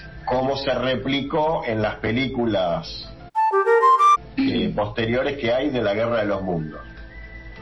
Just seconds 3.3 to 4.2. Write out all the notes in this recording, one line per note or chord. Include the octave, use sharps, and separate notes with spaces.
A5
G4
A#4
C6
D6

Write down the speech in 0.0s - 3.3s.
como se replicó en las películas